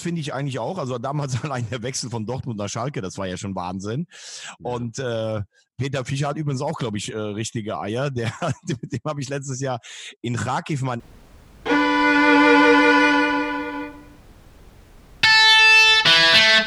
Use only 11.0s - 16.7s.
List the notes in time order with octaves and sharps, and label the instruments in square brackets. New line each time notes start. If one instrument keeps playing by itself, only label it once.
[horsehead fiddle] D4 B4
[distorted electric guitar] A4
E3
A3